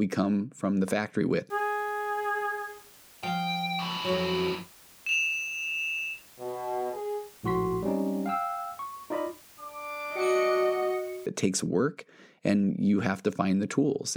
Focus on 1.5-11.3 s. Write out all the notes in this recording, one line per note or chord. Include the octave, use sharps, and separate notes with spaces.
G#4
F3 F5 G5
F#2 E3
F2 F#3
E7 F7
B2
G#4
A#1 A2 F#4 C6 B6
G3 C4 C#4 D#4
F5 G5 E6
C#6
D#4 F4 D5 D#5 B5
D4 D6
F#4 D#5 C#7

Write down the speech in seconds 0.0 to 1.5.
we come from the factory with.